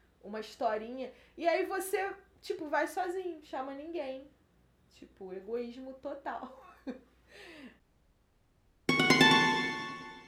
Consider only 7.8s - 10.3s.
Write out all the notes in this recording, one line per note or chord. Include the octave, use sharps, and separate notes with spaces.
C#6
F#5
C6
A5
C#6